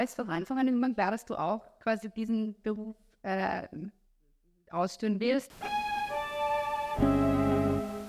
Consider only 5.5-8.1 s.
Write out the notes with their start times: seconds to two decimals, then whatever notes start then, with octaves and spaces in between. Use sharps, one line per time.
5.64 G#5
6.10 D5 A5
6.98 G1 G#3 C4 C#4 E5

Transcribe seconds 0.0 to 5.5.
es von Anfang an irgendwann klar, dass du auch quasi diesen Beruf äh, ausführen willst,